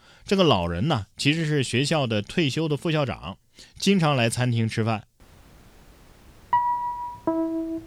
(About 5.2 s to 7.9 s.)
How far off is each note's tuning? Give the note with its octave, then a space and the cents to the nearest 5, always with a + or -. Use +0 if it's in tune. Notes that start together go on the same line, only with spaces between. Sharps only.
B5 -35
E4 -15